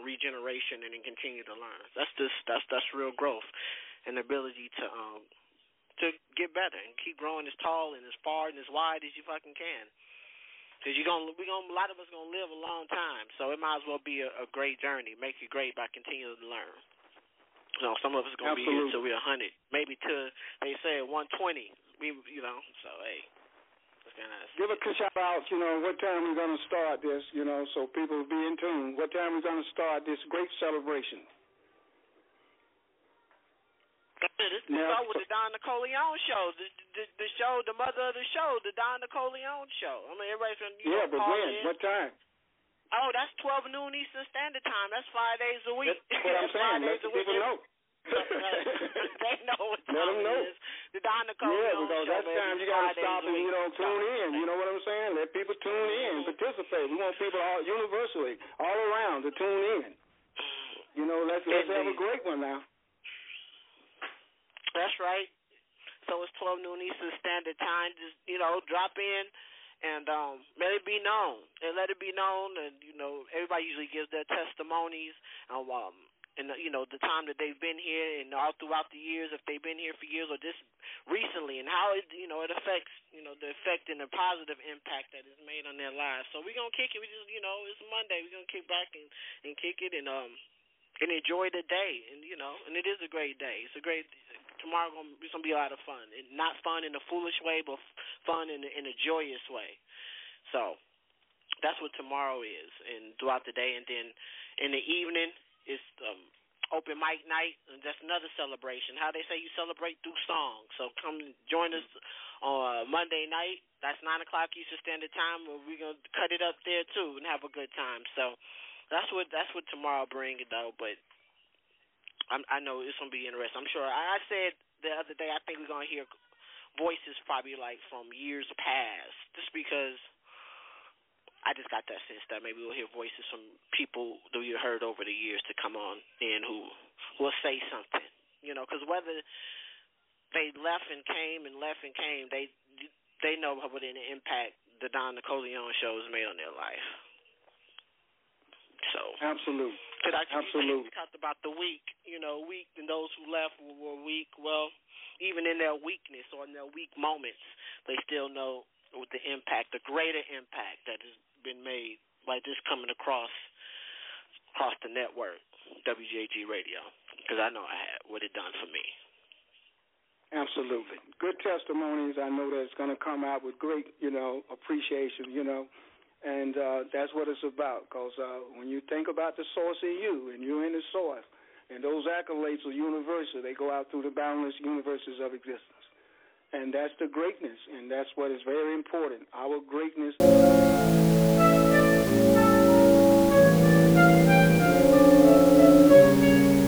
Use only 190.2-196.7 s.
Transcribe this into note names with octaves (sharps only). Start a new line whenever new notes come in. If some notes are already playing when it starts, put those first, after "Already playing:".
Already playing: A2 F3 C#4
F5
E3 A3 C#4
E5
D5
A2 G3 C#4
A4
A#4
A2 E3 G3 A#3 C#4 C#5
D5
F5
G5
D3 F3 C#4 F5
D5
E5
E5
C#3 G3 A#3 C#4 C#5
C#5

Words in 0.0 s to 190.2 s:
regeneration and then continue to learn. That's just that's that's real growth and ability to um to get better and keep growing as tall and as far and as wide as you fucking can. Because you're gonna, we gonna, a lot of us gonna live a long time, so it might as well be a, a great journey. Make it great by continuing to learn. You know, some of us are gonna Absolutely. be here till we're a hundred, maybe till they say one twenty. We, you know, so hey, it's kind of Give a shout out, you know, what time we're going to start this, you know, so people be in tune. What time we're going to start this great celebration. This is Now- with the Don Nicoleone show, the, the the show, the mother of the show, the Don Nicoleone show. I mean, everybody's gonna you Yeah, know, but when? in. What time? Oh, that's twelve noon Eastern Standard Time. That's five days a week. That's what I'm saying. Let the people know. they know what Let them know. it is. The Don Nicoleone Yeah, because show. that's baby, time you got to stop and, you know, tune in. You know what I'm saying? Let people tune in, participate. We want people all universally, all around to tune in. Mm. You know, let's let's have a great one now. That's right. So it's 12 noon Eastern Standard Time. Just, you know, drop in and um, let it be known. And let it be known. And, you know, everybody usually gives their testimonies um, um, and, you know, the time that they've been here and all throughout the years, if they've been here for years or just recently, and how, it, you know, it affects, you know, the effect and the positive impact that is made on their lives. So we're going to kick it. We just, you know, it's Monday. We're going to kick back and, and kick it and, um, and enjoy the day. And, you know, and it is a great day. It's a great tomorrow gonna, it's gonna be a lot of fun. And not fun in a foolish way, but fun in a, in a joyous way. So that's what tomorrow is, and throughout the day, and then in the evening it's um, open mic night, and that's another celebration. How they say you celebrate through song. So come join us on uh, Monday night. That's nine o'clock Eastern Standard Time. Where we're gonna cut it up there too and have a good time. So that's what that's what tomorrow brings though. But I'm, I know it's gonna be interesting. I'm sure. I, said the other day I think we're gonna hear voices probably like from years past, just because I just got that sense that maybe we'll hear voices from people that we heard over the years to come on in who will say something. You know, because whether they left and came and left and came, they they know what an impact the Don Nicoleone show has made on their life. So Absolutely. Cause I, Absolutely. We talked about the weak, you know, weak, and those who left were, were weak. Well, even in their weakness or in their weak moments, they still know with the impact, the greater impact that has been made by just coming across across the network, WGAG Radio, because I know I had what it done for me. Absolutely. Good testimonies. I know that it's going to come out with great, you know, appreciation, you know, and uh, that's what it's about. Because uh, when you think about the source in you and you're in the source, and those accolades are universal. They go out through the boundless universes of existence. And that's the greatness, and that's what is very important. Our greatness